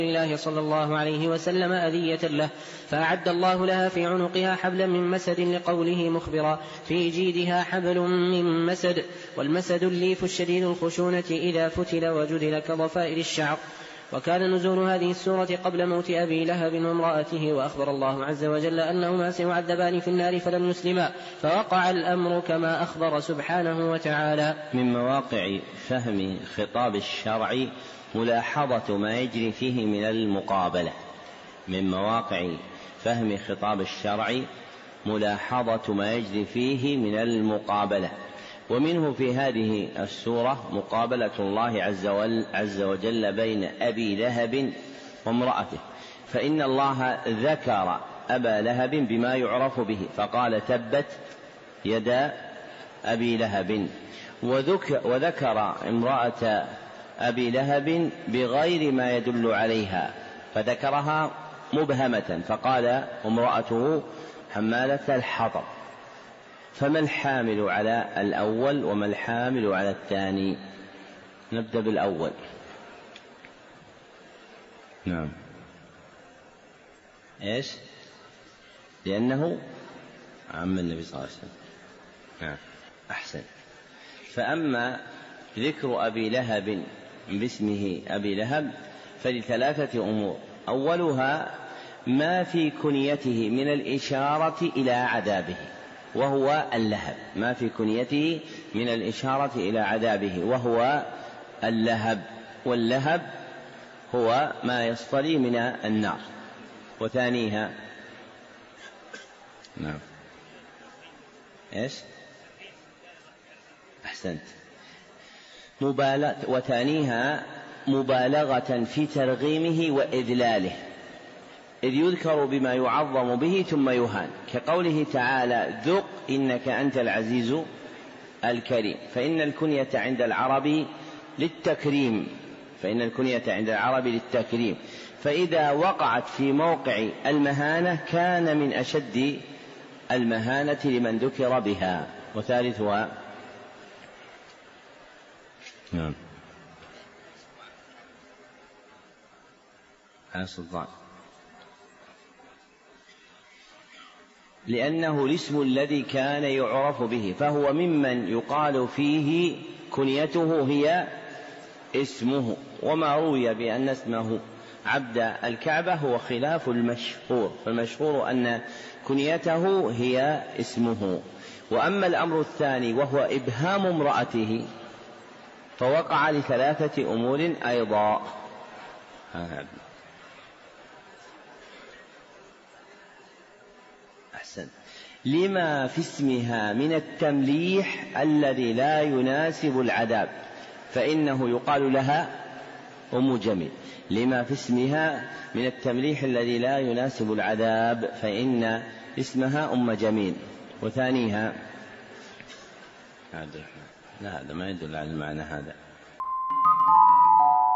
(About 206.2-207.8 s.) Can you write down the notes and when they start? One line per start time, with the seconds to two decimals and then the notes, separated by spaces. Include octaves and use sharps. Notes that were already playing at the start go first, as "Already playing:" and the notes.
Already playing: C6
206.50 C6
206.65 D#6
206.80 C6
206.88 A5
206.95 B5
207.09 B5
207.25 A5
207.39 F#5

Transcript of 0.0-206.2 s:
الله صلى الله عليه وسلم أذية له فأعد الله لها في عنقها حبلا من مسد لقوله مخبرا في جيدها حبل من مسد والمسد الليف الشديد الخشونة إذا فتل وجدل كضفائر الشعر. وكان نزول هذه السورة قبل موت أبي لهب وامرأته وأخبر الله عز وجل أنهما سيعذبان في النار فلم يسلما. فوقع الأمر كما أخبر سبحانه وتعالى. من مواقع فهم خطاب الشرع ملاحظة ما يجري فيه من المقابلة. من مواقع فهم خطاب الشرع ملاحظة ما يجري فيه من المقابلة. ومنه في هذه السورة مقابلة الله عز, وجل بين أبي لهب وامرأته. فإن الله ذكر أبا لهب بما يعرف به فقال تبت يدا أبي لهب. وذكر امرأة أبي لهب بغير ما يدل عليها فذكرها مبهمة فقال امرأته حمالة الحطب. فما الحامل على الأول وما الحامل على الثاني؟ نبدأ بالأول. نعم. إيش؟ لأنه عم النبي صلى الله عليه وسلم. نعم. أحسن. فأما ذكر أبي لهب باسمه أبي لهب فلثلاثة أمور. أولها ما في كنيته من الإشارة إلى عذابه. وهو اللهب. ما في كنيته من الإشارة إلى عذابه. وهو اللهب. واللهب هو ما يصطلي من النار. وثانيها نعم. إيش؟ أحسنت. مبالغة وثانيها مبالغة في ترغيمه وإذلاله. إذ يذكر بما يعظم به ثم يهان. كقوله تعالى ذق إنك أنت العزيز الكريم. فإن الكنية عند العرب للتكريم. فإن الكنية عند العرب للتكريم. فإذا وقعت في موقع المهانة كان من أشد المهانة لمن ذكر بها. وثالثها نعم. على السلطان لأنه الاسم الذي كان يعرف به فهو ممن يقال فيه كنيته هي اسمه وما روي بأن اسمه. عبد الكعبة هو خلاف المشهور فالمشهور أن كنيته هي اسمه. وأما الأمر الثاني وهو إبهام امرأته فوقع لثلاثة أمور أيضا أحسن لما في اسمها من التمليح الذي لا يناسب العذاب فإنه يقال لها أم جميل. لما في اسمها من التمليح الذي لا يناسب العذاب فإن اسمها أم جميل. وثانيها لا هذا ما يدل على المعنى هذا.